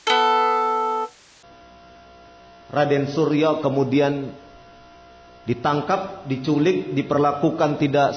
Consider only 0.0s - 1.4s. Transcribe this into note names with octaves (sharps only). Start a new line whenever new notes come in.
B3 A4